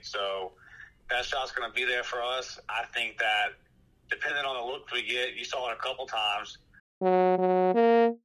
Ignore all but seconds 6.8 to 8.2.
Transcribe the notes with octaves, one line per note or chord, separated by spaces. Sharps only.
F#3
F#3
A#3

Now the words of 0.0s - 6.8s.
So that shot's going to be there for us. I think that depending on the look we get, you saw it a couple times,